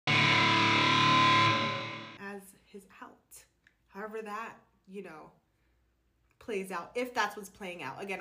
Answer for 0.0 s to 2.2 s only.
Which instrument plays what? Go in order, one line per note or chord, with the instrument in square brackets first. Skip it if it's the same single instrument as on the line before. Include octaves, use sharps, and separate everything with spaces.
[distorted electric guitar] A2 D3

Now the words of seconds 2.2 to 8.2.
as his out. However, that, you know, plays out, if that's what's playing out. Again,